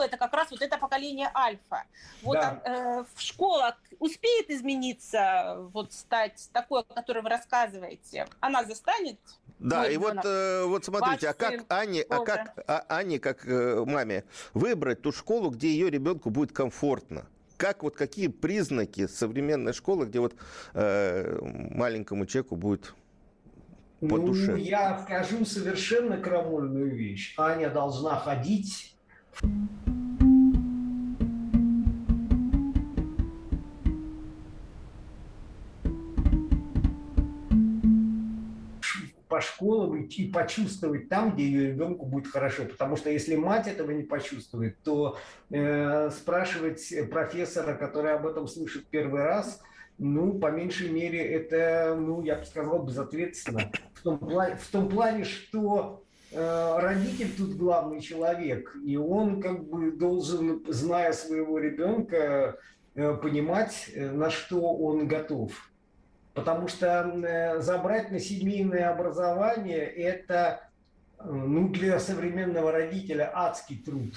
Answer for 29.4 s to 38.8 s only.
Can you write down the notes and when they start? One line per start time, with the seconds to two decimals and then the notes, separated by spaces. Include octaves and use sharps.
29.43 G#3
29.87 B3
30.20 C4
30.54 B3
31.20 A#3
31.54 A#3
31.86 A#3
32.09 A#3
32.31 B3
32.53 C#4
32.75 D4
32.97 D#4
33.19 E4
33.52 D4
33.86 D#4
35.85 E4
36.17 D#4
36.25 D4
36.32 D#4
36.51 D4
36.75 D#4
36.84 D4
37.17 D4
37.51 A3
37.83 A3